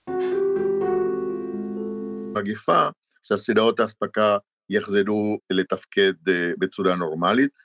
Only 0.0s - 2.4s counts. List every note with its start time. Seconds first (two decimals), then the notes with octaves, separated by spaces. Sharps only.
0.07 C4 F#4
0.31 F4 G4
0.56 G#3 G4
0.81 F#4 A4
1.05 C4
1.29 F4
1.53 G#3
1.77 A4
2.01 C4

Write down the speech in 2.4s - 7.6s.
המגפה, שהסדרות האספקה יחזרו לתפקד אה, בצורה נורמלית,